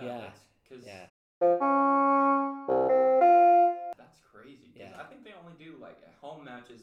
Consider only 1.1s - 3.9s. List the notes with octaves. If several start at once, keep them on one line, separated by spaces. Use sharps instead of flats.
F3
C#4
C2
C4
F4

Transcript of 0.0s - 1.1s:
yeah. Because Yeah.